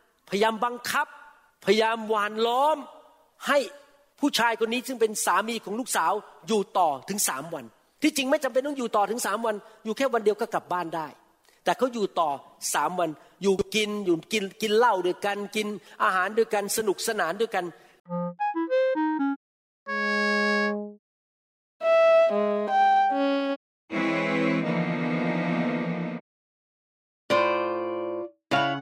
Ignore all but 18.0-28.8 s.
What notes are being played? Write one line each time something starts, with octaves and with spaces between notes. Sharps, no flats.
F3
G#5
E4
C5
D#4
C#4
G#3 C#5
E5
G#3
G5
C#4
E3 G#3 C4 E4 B4 C#5
D3 E3 F3 A#3 B3 D#4
A2 F4 C5 D5
C#3 E4 C#5 F5 F#5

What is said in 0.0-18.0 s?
พยายามบังคับพยายามหวานล้อมให้ผู้ชายคนนี้ซึ่งเป็นสามีของลูกสาวอยู่ต่อถึงสามวันที่จริงไม่จำเป็นต้องอยู่ต่อถึงสามวันอยู่แค่วันเดียวก็กลับบ้านได้แต่เขาอยู่ต่อสามวันอยู่กินอยู่กินกินเหล้าด้วยกันกินอาหารด้วยกันสนุกสนานด้วยกัน